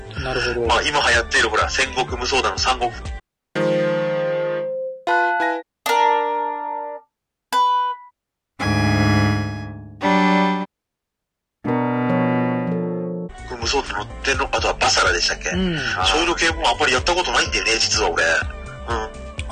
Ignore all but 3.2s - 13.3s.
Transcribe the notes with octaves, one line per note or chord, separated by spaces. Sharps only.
D#3 F3 G#3 C5
F4 B4 F5 A5 F#6
E4 B4 G#5 A#6
D4 A#4
B4
D2 G#2 G#5
F#3 G3 D4
B2 D4 A#4
F3 C#5
F3 A4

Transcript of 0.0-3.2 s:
なるほど。まあ今流行っているほら、戦国無双だの、三国